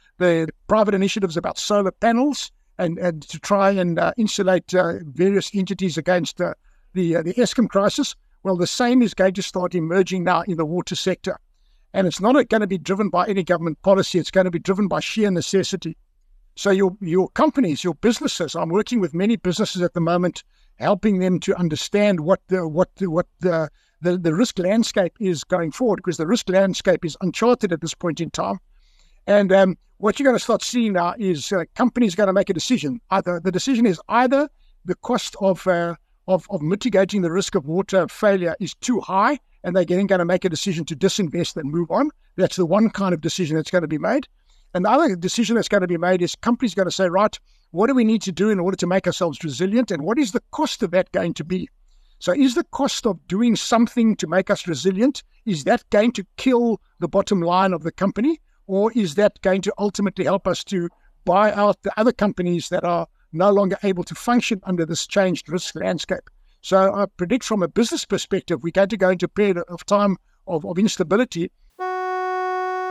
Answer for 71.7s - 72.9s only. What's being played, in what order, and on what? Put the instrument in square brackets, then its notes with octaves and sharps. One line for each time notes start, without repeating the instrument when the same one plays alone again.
[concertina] F#4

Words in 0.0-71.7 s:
the private initiatives about solar panels and, and to try and uh, insulate uh, various entities against uh, the uh, the Eskom crisis. Well, the same is going to start emerging now in the water sector, and it's not going to be driven by any government policy. It's going to be driven by sheer necessity. So your your companies, your businesses. I'm working with many businesses at the moment, helping them to understand what the what the, what the the, the risk landscape is going forward because the risk landscape is uncharted at this point in time. And um, what you're going to start seeing now is uh, companies going to make a decision. Either the decision is either the cost of, uh, of of mitigating the risk of water failure is too high, and they're then going to make a decision to disinvest and move on. That's the one kind of decision that's going to be made. And the other decision that's going to be made is companies going to say, right, what do we need to do in order to make ourselves resilient, and what is the cost of that going to be? So, is the cost of doing something to make us resilient, is that going to kill the bottom line of the company? Or is that going to ultimately help us to buy out the other companies that are no longer able to function under this changed risk landscape? So I predict from a business perspective, we're going to go into a period of time of, of instability